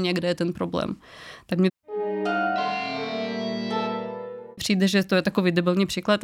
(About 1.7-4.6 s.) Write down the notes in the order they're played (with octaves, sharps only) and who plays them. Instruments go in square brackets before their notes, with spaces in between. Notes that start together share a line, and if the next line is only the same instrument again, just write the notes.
[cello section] G3 D#4 [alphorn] G#4
[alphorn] A2 [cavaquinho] D#5 F5 F#5
[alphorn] A3 [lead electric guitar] E5 C6
[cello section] A#2 G3 A#3 [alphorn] A3
[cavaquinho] A4 A5 [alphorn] B4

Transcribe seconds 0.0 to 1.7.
někde je ten problém. Tak mi